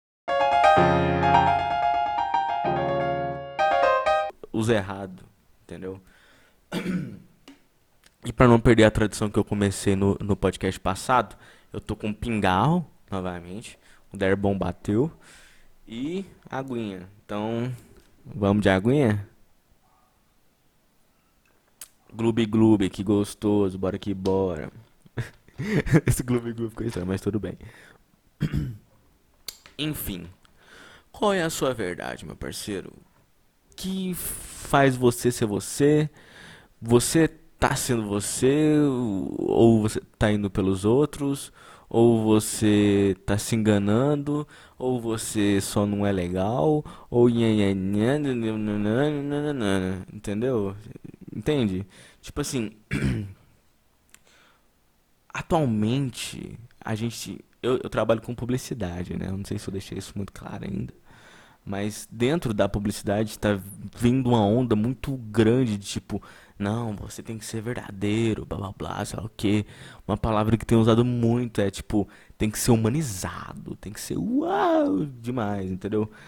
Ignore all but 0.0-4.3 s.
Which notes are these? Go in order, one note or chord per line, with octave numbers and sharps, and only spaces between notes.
C#5 F5
F5 G#5
F5 G#5
D#5 G5
F2 C#3 F3
F5 G#5
G5 A#5
F5 G#5
F5 G#5
F5 G#5
F5 G#5
F5 G#5
F5 G#5
G5 A#5
G5 A#5
F5 G#5
D#2 C#3 F3 D#5 G5
C#5 F5
C#5 F5
C#5 F5
D#5 G5
C#5 F5
C5 D#5
D#5 G5